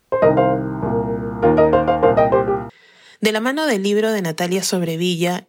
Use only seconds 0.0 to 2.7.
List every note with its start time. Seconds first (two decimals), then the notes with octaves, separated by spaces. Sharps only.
0.12 C5
0.22 C2 A#4 D#5
0.25 C3 D#3
0.37 C5 F5
0.83 C2 A#2
1.42 D#2 D#3 F4 A#4
1.57 A#4 D#5
1.73 C5 F5
1.88 C5 F5
2.03 C2 A#2 C5 F5
2.17 D#5 G5
2.32 G4 C5
2.47 G4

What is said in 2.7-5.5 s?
De la mano del libro de Natalia Sobrevilla,